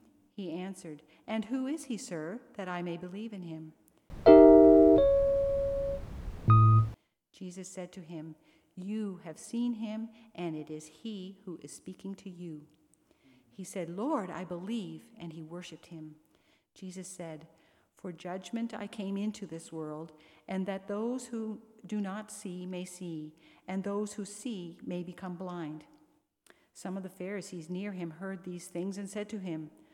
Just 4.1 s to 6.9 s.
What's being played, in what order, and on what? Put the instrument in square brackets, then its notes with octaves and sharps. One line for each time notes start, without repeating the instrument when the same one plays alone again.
[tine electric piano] D#4 G4 A#4 E5
C#5
A2 D#6